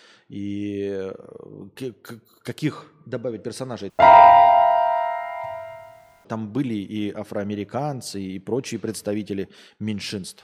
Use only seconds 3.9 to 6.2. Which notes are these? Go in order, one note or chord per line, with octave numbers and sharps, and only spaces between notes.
E5 F5 G5 A#5 B5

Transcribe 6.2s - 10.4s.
Там были и афроамериканцы, и прочие представители меньшинств.